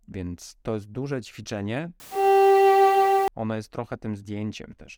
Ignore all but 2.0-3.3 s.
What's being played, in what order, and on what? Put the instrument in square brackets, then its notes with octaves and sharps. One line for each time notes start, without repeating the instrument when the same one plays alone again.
[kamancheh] G4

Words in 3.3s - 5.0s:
Ono jest trochę tym zdjęciem też.